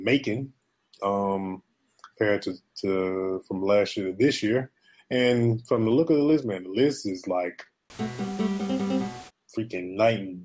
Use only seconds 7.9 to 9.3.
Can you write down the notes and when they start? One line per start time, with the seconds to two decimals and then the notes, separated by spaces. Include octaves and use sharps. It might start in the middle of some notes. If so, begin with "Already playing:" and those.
7.99 B2 A3
8.19 G3 B3
8.39 G3 A3
8.59 G3 B3
8.69 C4
8.79 G3 B3
8.90 C4
9.00 B2